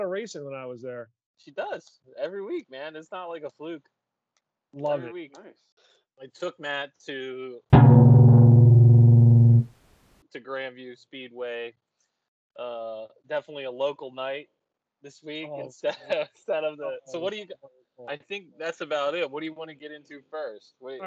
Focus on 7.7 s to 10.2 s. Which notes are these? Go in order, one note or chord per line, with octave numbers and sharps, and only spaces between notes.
A#2 C#3 A#3 B3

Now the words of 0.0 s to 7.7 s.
of racing when I was there. She does every week, man. It's not like a fluke. Love every it. week. Nice. I took Matt to